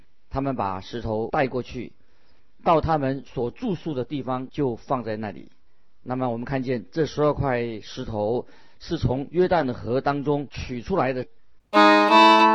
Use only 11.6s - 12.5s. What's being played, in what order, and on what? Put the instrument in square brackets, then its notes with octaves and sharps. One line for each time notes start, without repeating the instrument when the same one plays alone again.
[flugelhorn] G#3 [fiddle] D#4
[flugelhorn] A3 [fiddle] E4